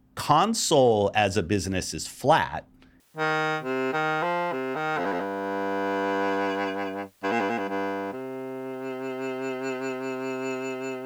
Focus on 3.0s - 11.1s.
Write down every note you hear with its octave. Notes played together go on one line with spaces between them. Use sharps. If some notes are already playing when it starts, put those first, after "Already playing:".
D#3
C3
D#3
F3
C3
D#3
F2
G2
F2
G2
G2
A#2
G2
A#2
G2
G2
C3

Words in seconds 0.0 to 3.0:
console as a business is flat